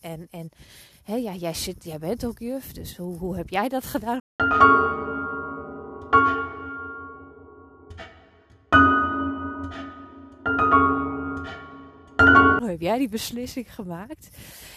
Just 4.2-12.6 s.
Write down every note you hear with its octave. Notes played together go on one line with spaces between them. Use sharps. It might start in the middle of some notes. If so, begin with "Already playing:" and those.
F6
D#6
C#6 F6
C#6 F6
D#6 F#6
F6
D#6
C#6 F6
F6
F#6
C#6 F6